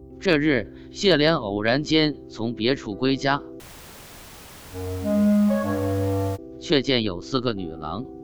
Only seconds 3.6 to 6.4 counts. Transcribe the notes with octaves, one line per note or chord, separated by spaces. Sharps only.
F#2
G#3
C#5
G2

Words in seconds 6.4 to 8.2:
却见有四个女郎，